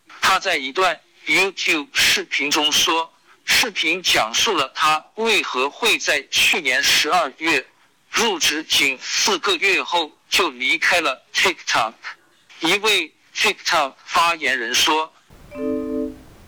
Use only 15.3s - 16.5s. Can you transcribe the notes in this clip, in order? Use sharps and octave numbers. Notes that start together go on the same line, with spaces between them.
C4 D#4 A4 D5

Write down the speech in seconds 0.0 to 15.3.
他在一段 YouTube 视频中说：“视频讲述了他为何会在去年十二月。” 入职仅四个月后就离开了 TikTok。一位 TikTok 发言人说